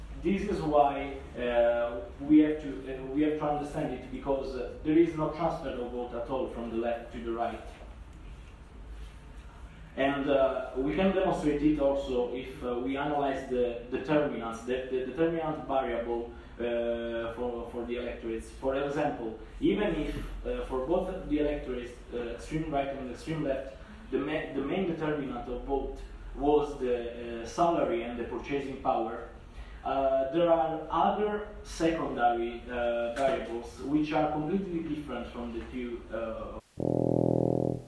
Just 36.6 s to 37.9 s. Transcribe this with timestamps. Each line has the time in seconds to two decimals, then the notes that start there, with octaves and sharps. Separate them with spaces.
36.78 E1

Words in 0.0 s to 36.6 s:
this is why uh, we have to uh, we have to understand it because uh, there is no transfer of vote at all from the left to the right. And uh, we can demonstrate it also if uh, we analyze the determinants, the, the determinant variable uh, for, for the electorates. For example, even if for both the electorates, extreme right and extreme left, the, ma the main determinant of vote was the salary and the purchasing power, uh, there are other secondary uh, variables which are completely different from the two uh,